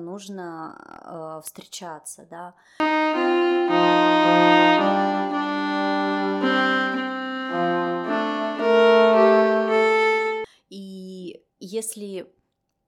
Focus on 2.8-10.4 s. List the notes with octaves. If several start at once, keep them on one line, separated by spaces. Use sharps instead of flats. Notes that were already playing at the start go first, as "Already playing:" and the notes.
Already playing: D#4
C4 F4
F3 D#4
F3
G3 D4
G3 D4
C4
C4
F3
A3 D4
A3 A#4
G4
A4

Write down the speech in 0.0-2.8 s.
нужно э, встречаться, да.